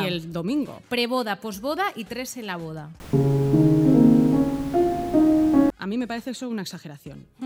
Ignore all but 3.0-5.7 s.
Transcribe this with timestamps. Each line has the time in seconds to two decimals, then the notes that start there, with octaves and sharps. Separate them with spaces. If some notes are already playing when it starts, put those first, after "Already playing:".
3.13 C#3
3.53 D#3
3.85 C4
3.94 A#3
4.33 C#4
4.74 F4
5.14 D#4
5.53 C#4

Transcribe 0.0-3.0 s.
Y el domingo. Preboda, posboda y tres en la boda.